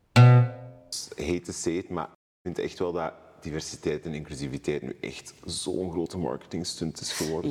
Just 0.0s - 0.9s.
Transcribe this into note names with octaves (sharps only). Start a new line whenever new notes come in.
B2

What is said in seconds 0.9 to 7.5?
say it, maar ik vind echt wel dat diversiteit en inclusiviteit nu echt zo'n grote marketing stunt is geworden.